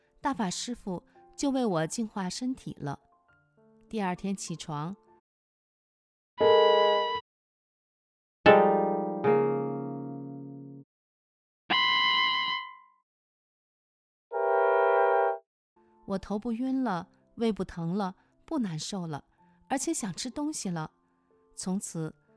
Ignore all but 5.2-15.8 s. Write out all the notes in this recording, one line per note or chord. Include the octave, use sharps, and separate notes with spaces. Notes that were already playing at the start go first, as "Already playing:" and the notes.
G#3 A4 A#4 B5
F3 G3 G#3 D#4 A4
C#3 A#3
B5 C6
G4 A#4 B4 C#5 E5 G5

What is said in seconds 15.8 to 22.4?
我头不晕了，胃不疼了，不难受了，而且想吃东西了。从此，